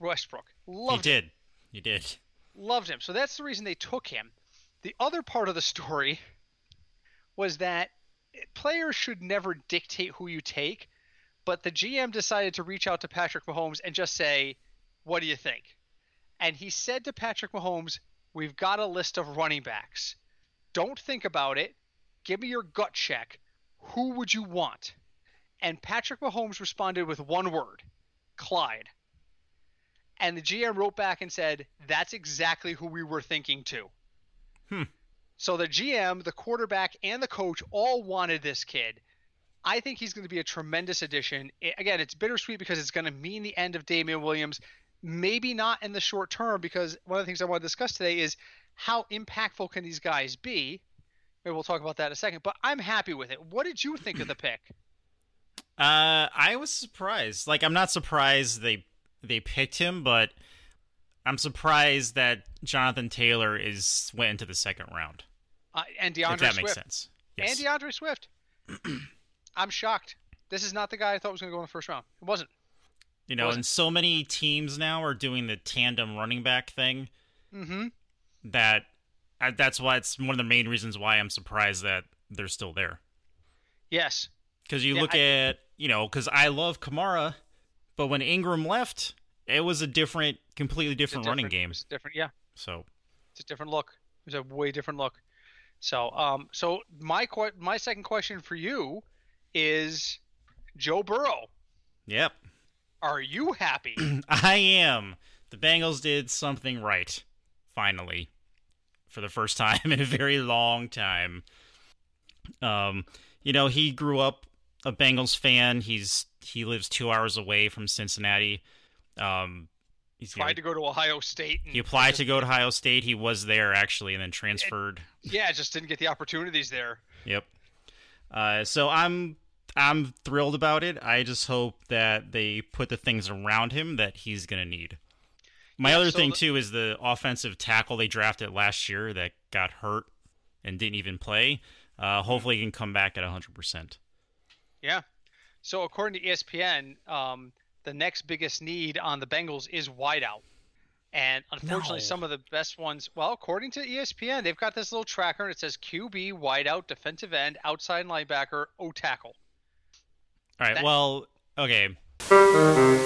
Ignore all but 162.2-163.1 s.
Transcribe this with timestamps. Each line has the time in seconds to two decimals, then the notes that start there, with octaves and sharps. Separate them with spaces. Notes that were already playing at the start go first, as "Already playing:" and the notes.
162.31 G3
162.54 D#3
162.76 C3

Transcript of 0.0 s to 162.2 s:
Westbrook he loved him, did. He did. loved him. So that's the reason they took him. The other part of the story was that players should never dictate who you take, but the GM decided to reach out to Patrick Mahomes and just say, "What do you think?" And he said to Patrick Mahomes, "We've got a list of running backs. Don't think about it. Give me your gut check. Who would you want?" And Patrick Mahomes responded with one word, Clyde. And the GM wrote back and said, That's exactly who we were thinking too. Hmm. So the GM, the quarterback, and the coach all wanted this kid. I think he's going to be a tremendous addition. I- again, it's bittersweet because it's going to mean the end of Damien Williams. Maybe not in the short term, because one of the things I want to discuss today is how impactful can these guys be. Maybe we'll talk about that in a second. But I'm happy with it. What did you think of the pick? Uh, I was surprised. Like, I'm not surprised they they picked him, but I'm surprised that Jonathan Taylor is went into the second round. Uh, and D'Andre if that Swift. makes sense. Yes. And D'Andre Swift. I'm shocked. This is not the guy I thought was going to go in the first round. It wasn't. You know, and so many teams now are doing the tandem running back thing. Mm-hmm. That that's why it's one of the main reasons why I'm surprised that they're still there. Yes. Because you Yeah, look I- at, you know, because I love Kamara, but when Ingram left, it was a different, completely a different, running game. It's different. Yeah. So, It's a different look. It's a way different look. So, um, so my que- my second question for you is Joe Burrow. yep, Are you happy? I am. The Bengals did something right, finally, for the first time in a very long time. Um, you know, he grew up a Bengals fan. He's he lives two hours away from Cincinnati. Um, he's Tried to go to Ohio State. And he applied to go to Ohio State. He was there actually, and then transferred. Yeah, just didn't get the opportunities there. Yep. Uh, so I'm I'm thrilled about it. I just hope that they put the things around him that he's gonna need. My Yeah, other so thing the- too is the offensive tackle they drafted last year that got hurt and didn't even play. Uh, hopefully, he can come back at 100. percent Yeah. So according to ESPN, um, the next biggest need on the Bengals is wideout, And unfortunately, No. some of the best ones, well, according to ESPN, they've got this little tracker and it says QB, wideout, defensive end, outside linebacker, O tackle. All right. That- well, okay.